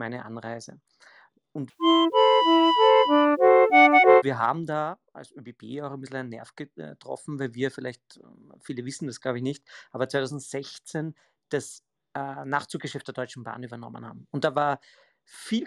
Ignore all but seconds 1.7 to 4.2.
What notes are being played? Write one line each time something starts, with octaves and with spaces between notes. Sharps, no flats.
E4 C6
A4 C5 B5
E4
A4 C5
D4
F#4 A4 C5
D4 F#5
F#5
F#4 A4 C5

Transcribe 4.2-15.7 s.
wir haben da als ÖBB auch ein bisschen einen Nerv getroffen, weil wir vielleicht, viele wissen das glaube ich nicht, aber 2016 das äh, Nachtzuggeschäft der Deutschen Bahn übernommen haben. Und da war viel